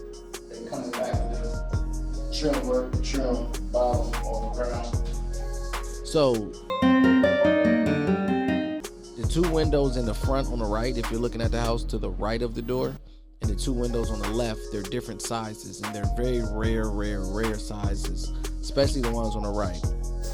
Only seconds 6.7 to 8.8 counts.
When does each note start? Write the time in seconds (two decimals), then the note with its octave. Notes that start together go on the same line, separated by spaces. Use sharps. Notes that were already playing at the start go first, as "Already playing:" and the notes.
Already playing: C5
6.82 C4
7.04 A#4
7.23 D5
7.44 D#4
7.65 A#3
7.86 D3
8.07 G3
8.28 C4
8.48 D#4